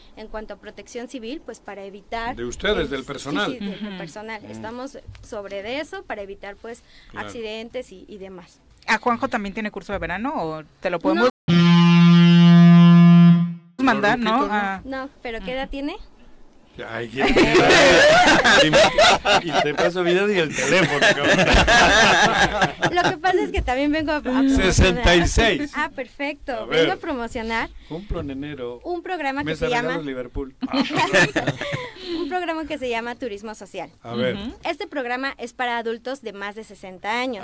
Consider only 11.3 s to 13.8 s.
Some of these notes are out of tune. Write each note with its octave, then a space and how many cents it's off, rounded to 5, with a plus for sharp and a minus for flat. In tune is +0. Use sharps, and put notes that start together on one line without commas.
F3 -30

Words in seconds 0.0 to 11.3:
en cuanto a protección civil, pues para evitar De ustedes, el- del personal. sí, del personal. Estamos sobre de eso para evitar pues Claro. accidentes y, y demás. ¿A Juanjo también tiene curso de verano o te lo podemos